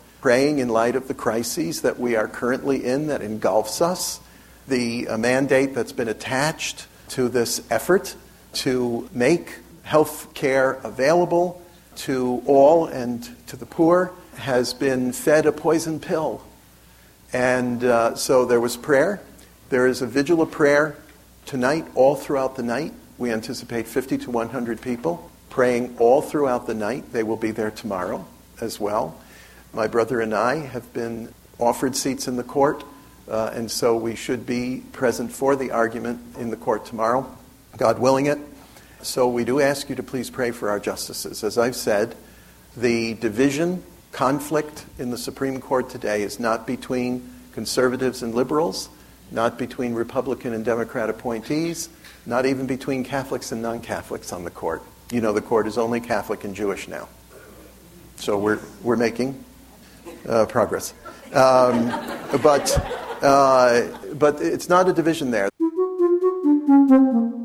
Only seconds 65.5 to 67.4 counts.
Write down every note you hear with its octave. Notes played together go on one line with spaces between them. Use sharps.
E4
F#4
F4
F#4
D4
C#4
C4
A#3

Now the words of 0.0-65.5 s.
praying in light of the crises that we are currently in that engulfs us, the uh, mandate that's been attached to this effort to make health care available to all and to the poor has been fed a poison pill. And uh, so there was prayer. There is a vigil of prayer tonight, all throughout the night. We anticipate 50 to 100 people praying all throughout the night. They will be there tomorrow as well. My brother and I have been offered seats in the court, uh, and so we should be present for the argument in the court tomorrow, God willing it. So we do ask you to please pray for our justices. As I've said, the division conflict in the Supreme Court today is not between conservatives and liberals, not between Republican and Democrat appointees, not even between Catholics and non Catholics on the court. You know, the court is only Catholic and Jewish now. So we're, we're making uh, progress. Um, but, uh, but it's not a division there.